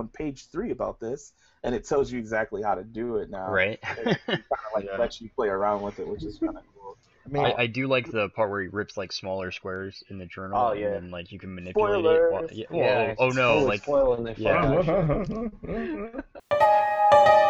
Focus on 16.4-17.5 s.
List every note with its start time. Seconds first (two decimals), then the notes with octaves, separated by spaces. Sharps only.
16.51 D5
16.60 D#5 A5
16.65 G#5
17.12 D5
17.26 D#5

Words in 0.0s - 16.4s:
on page three about this," and it tells you exactly how to do it now. right? Kind of like Yeah. lets you play around with it, which is kind of cool. I mean, I, I do like the part where he rips like smaller squares in the journal, Oh, yeah. and then like you can manipulate Spoilers! it. While, yeah, Yeah, oh, oh no, totally like spoiling the Yeah.